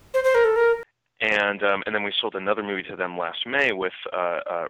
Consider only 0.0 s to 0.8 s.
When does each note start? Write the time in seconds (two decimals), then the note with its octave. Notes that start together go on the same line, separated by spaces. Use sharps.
0.14 C5
0.24 C5
0.35 A#4
0.44 A4
0.56 A#4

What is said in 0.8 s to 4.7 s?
And um, and then we sold another movie to them last May with uh, uh,